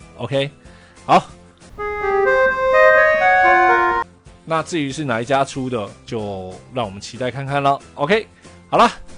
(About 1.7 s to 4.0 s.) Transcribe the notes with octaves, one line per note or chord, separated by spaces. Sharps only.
G#4
G4
C5
C5
D#5
C#5
F#5
F4
A#4